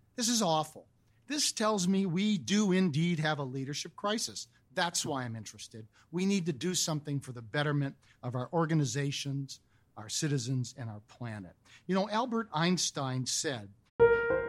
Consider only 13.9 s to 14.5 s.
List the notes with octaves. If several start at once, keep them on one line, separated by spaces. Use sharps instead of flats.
A#4
C5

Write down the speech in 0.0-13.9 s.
This is awful. This tells me we do indeed have a leadership crisis. That's why I'm interested. We need to do something for the betterment of our organizations, our citizens, and our planet. You know, Albert Einstein said